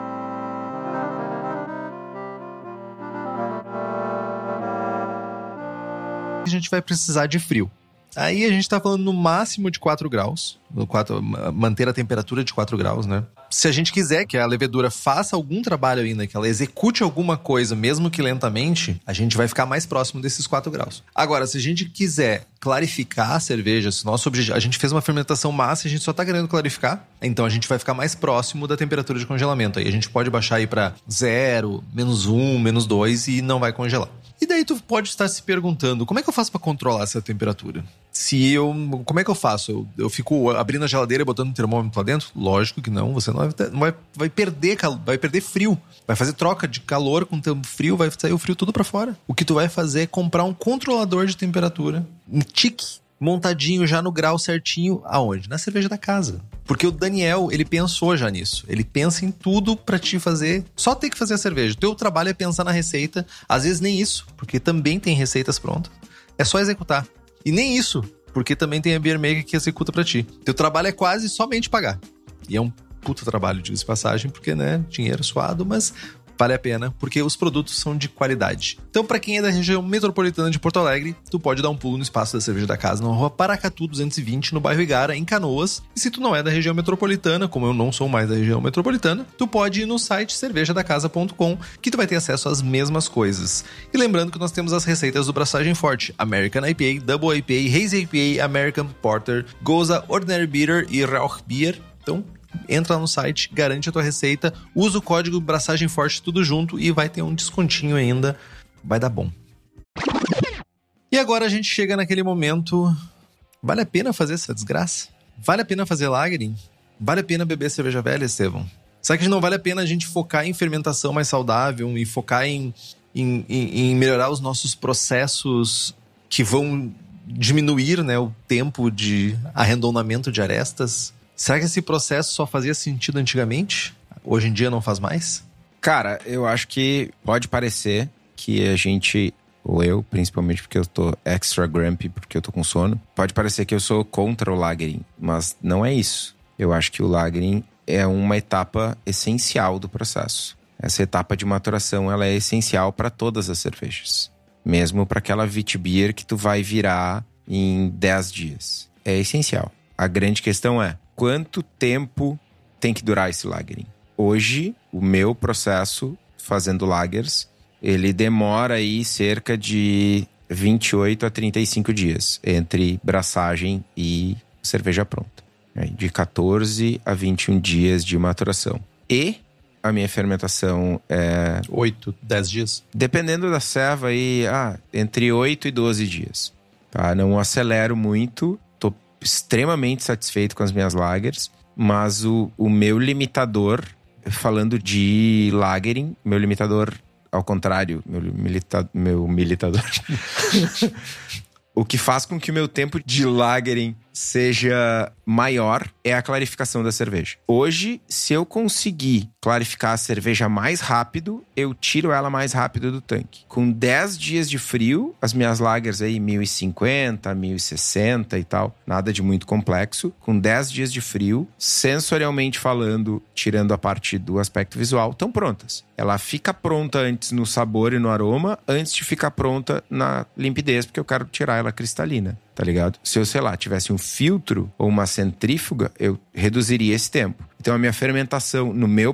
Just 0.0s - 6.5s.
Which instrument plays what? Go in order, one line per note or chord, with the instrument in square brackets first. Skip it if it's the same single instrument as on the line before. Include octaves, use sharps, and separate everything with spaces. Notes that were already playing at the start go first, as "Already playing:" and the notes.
Already playing: [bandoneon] A2 G3 C4
C3 D#3 G3
F4
D#4
D4
C4
A#3
A#3
C4
D#4
D4
C3 G3 D#4
F4
G4
F4
A#2 G3 F4
D4
D4
C4
A#3
A3
A#2 G3
A3
A3
A2 G3 A#3
A#3
A#2 F3 D4